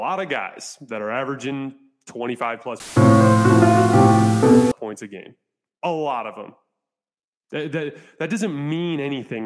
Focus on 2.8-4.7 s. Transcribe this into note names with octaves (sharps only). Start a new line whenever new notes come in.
A2 F3 C#5
C5
A2 F#4
F3
F4
F#4
A2 F3 G4
B2 A4